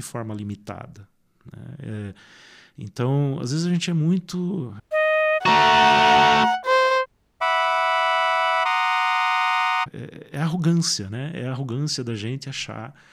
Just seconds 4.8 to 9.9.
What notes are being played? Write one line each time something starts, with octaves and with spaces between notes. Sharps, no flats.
D#5
A3 F#4 F#5 A#5
C5
E5 F#5 B5 D6
F#5 A#5 C6 D6 D#6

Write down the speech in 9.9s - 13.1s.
É, é, arrogância, né? É arrogância da gente achar